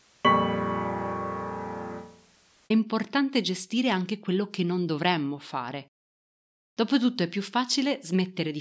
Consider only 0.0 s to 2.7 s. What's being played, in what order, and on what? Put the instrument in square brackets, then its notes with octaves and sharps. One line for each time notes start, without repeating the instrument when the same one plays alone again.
[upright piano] F2 A#2 G3 C#6 B6 F#7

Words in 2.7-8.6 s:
importante gestire anche quello che non dovremmo fare. Dopotutto è più facile smettere di